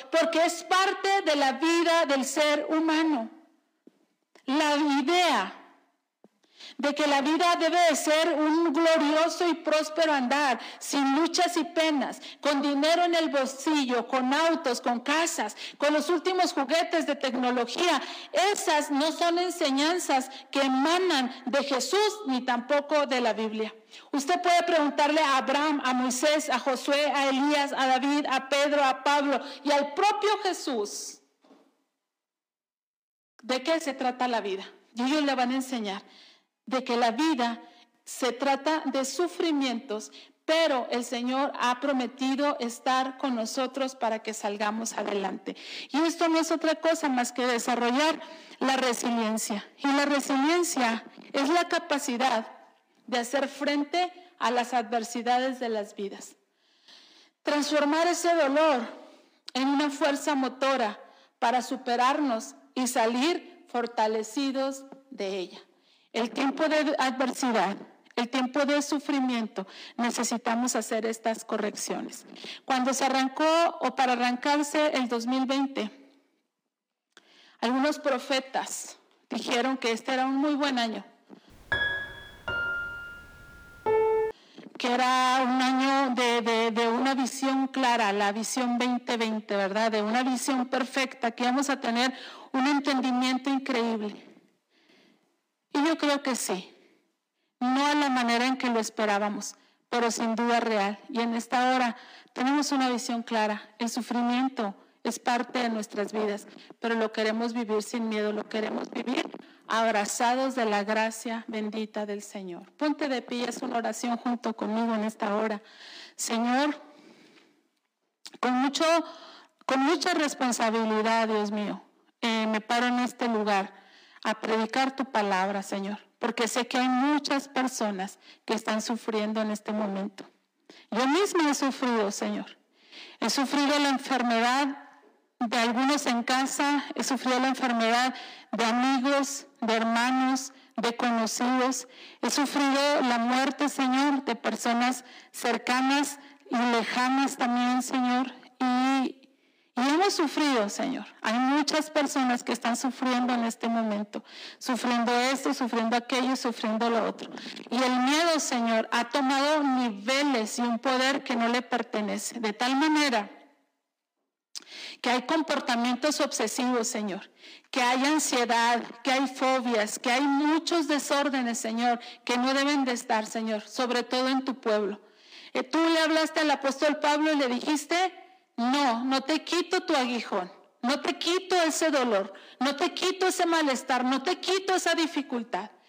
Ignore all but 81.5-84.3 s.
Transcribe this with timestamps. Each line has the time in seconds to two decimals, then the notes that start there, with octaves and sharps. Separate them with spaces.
81.72 G#6
82.48 F6
83.86 A4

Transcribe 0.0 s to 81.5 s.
porque es parte de la vida del ser humano. La idea de que la vida debe ser un glorioso y próspero andar, sin luchas y penas, con dinero en el bolsillo, con autos, con casas, con los últimos juguetes de tecnología. Esas no son enseñanzas que emanan de Jesús ni tampoco de la Biblia. Usted puede preguntarle a Abraham, a Moisés, a Josué, a Elías, a David, a Pedro, a Pablo y al propio Jesús. ¿De qué se trata la vida? Y ellos le van a enseñar de que la vida se trata de sufrimientos, pero el Señor ha prometido estar con nosotros para que salgamos adelante. Y esto no es otra cosa más que desarrollar la resiliencia. Y la resiliencia es la capacidad de hacer frente a las adversidades de las vidas. Transformar ese dolor en una fuerza motora para superarnos y salir fortalecidos de ella. El tiempo de adversidad, el tiempo de sufrimiento, necesitamos hacer estas correcciones. Cuando se arrancó o para arrancarse el 2020, algunos profetas dijeron que este era un muy buen año,